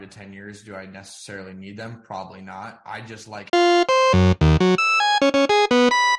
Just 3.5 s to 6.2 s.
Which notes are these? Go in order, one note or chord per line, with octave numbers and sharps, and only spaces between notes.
F4
C5
F#2
D#2
F#3
E6
G#5
C#4
C#4
G#4
B3
B5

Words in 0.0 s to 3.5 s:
to 10 years, do I necessarily need them? Probably not. I just like